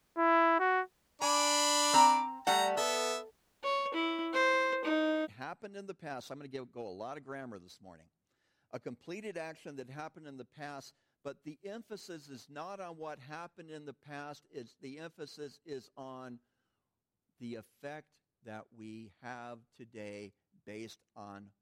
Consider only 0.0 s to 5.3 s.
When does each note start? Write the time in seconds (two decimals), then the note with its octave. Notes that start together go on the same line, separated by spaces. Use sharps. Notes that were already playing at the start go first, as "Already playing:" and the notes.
0.18 E4
0.59 F#4
1.22 D4 G#5 B5 D6
1.93 C4 A#5
2.47 G3 A3 F#5 A#5
2.77 B3 A4 E5
3.64 C#5
3.94 E4
4.33 C5
4.85 D#4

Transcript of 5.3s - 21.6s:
happened in the past. I'm going to give, go a lot of grammar this morning. A completed action that happened in the past, but the emphasis is not on what happened in the past, it's, the emphasis is on the effect that we have today based on